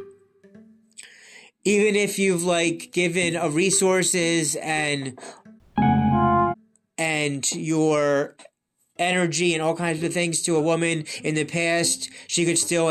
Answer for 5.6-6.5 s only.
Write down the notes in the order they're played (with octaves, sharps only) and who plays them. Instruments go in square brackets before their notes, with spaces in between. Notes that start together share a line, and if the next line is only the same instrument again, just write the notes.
[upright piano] F1 [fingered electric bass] C#3 G#3 [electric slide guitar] F#5 G#5
[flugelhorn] F4